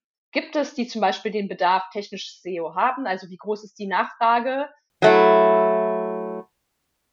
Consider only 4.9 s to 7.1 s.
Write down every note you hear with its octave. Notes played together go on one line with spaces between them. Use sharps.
F#3 A3 E4